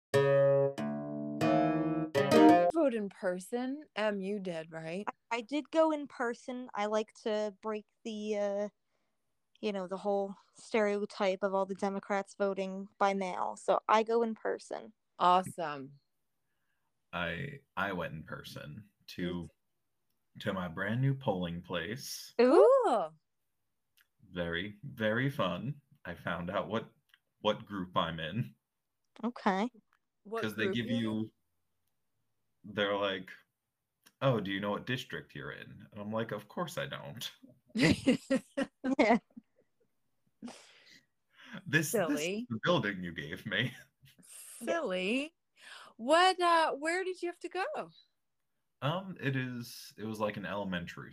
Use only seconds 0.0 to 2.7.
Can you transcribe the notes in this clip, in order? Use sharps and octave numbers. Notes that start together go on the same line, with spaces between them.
C#3
D2
D#2 E3
C#3 G3
G3 A#3 D#4
F3